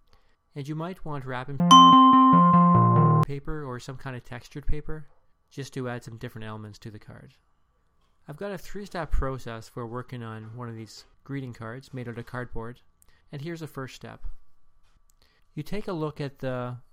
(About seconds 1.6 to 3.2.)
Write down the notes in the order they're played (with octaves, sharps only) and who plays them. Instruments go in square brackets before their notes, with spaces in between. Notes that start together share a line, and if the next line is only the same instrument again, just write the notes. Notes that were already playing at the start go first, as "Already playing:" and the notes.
Already playing: [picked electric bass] F3
[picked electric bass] C4 [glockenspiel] C6
[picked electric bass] C4
C4
F3
F3
A#2
D#3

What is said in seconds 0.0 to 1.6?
And you might want wrapping